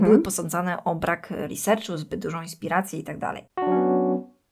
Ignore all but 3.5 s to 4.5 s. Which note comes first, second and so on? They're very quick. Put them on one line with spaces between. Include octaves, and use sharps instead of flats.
F#4 D4 F#3 C#4 B3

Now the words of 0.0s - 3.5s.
były posądzane o brak researchu, zbyt dużą inspirację i tak dalej.